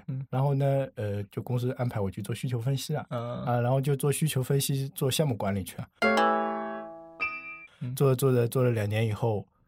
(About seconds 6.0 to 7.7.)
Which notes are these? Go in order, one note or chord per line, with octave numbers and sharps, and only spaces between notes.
A3 G4 C#5 F5
E3
D#6 D7 E7